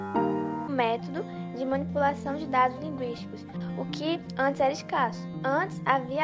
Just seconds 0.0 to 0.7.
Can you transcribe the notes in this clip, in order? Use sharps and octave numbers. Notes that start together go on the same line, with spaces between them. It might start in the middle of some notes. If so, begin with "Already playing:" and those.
Already playing: G2 G#5
D#3 G3 A#3 A#5